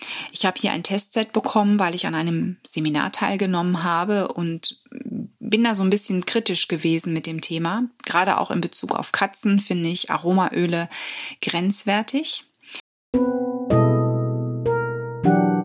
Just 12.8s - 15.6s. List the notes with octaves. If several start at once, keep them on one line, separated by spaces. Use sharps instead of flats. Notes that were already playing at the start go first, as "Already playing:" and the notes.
B3 C4 B4
B2 G3 G#3 E4 A4 D#5
A#4
E3 F#3 D4 G4 F#5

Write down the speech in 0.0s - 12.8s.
Ich habe hier ein Testset bekommen, weil ich an einem Seminar teilgenommen habe und bin da so ein bisschen kritisch gewesen mit dem Thema. Gerade auch in Bezug auf Katzen finde ich Aromaöle grenzwertig,